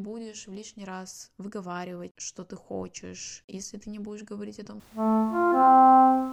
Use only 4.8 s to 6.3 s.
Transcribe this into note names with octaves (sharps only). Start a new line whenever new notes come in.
A3
F4
C4